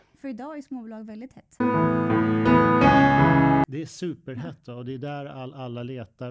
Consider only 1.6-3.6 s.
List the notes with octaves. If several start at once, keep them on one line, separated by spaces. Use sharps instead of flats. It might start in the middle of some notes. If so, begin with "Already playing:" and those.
Already playing: A2 B3
E3
A2
E3 B3
C#2 C#4
C#3 E3